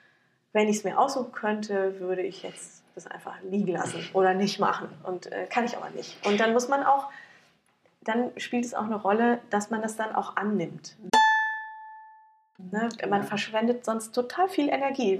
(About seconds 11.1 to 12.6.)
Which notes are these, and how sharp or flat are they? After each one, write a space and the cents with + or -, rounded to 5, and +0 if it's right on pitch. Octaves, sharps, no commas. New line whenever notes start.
A5 -10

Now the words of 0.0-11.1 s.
wenn ich es mir aussuchen könnte, würde ich jetzt das einfach liegen lassen oder nicht machen. Und äh, kann ich aber nicht. Und dann muss man auch, dann spielt es auch eine Rolle, dass man das dann auch annimmt.